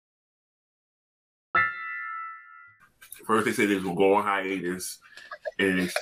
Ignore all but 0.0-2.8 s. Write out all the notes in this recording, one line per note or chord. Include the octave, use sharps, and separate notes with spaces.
E6 F6 A6 B6 C7